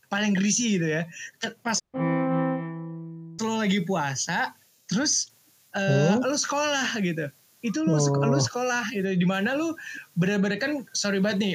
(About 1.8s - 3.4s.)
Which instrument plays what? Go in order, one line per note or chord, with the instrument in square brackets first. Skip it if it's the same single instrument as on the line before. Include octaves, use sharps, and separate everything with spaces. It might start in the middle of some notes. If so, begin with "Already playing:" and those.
[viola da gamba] E3 [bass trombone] C4
[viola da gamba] E3